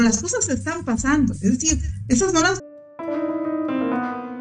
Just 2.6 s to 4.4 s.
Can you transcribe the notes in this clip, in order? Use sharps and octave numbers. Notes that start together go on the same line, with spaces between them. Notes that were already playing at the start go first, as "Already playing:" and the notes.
Already playing: D4
E4
D4
D#4
E4
D#4
C4
A#3
B3